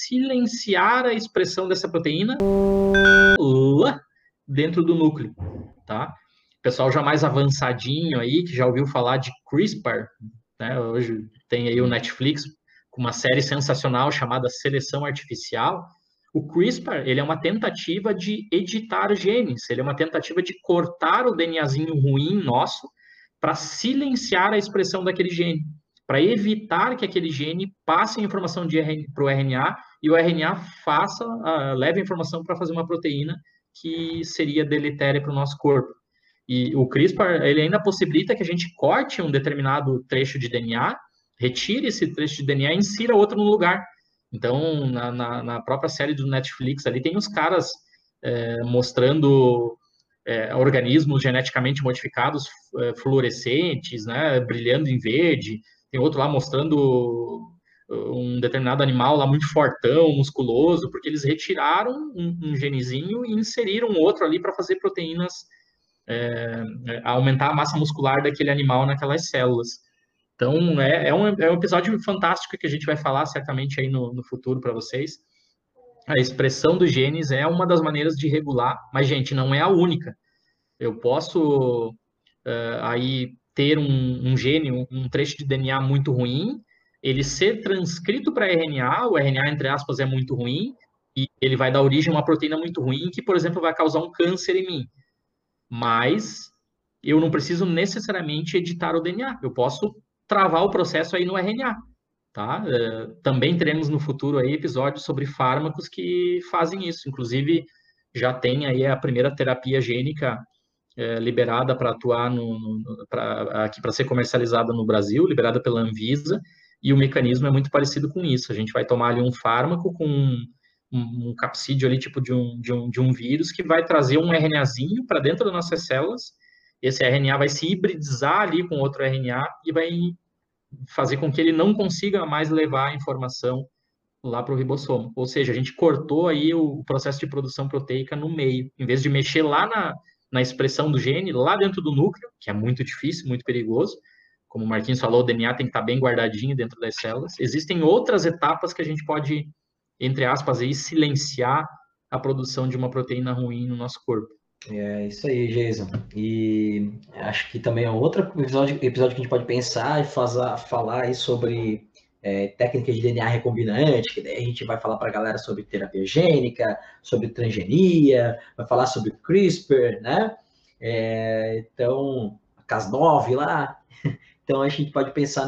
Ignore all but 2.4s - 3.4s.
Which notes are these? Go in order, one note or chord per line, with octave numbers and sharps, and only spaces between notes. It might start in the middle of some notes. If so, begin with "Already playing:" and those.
Already playing: G3
G6
F#6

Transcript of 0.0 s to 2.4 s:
silenciar a expressão dessa proteína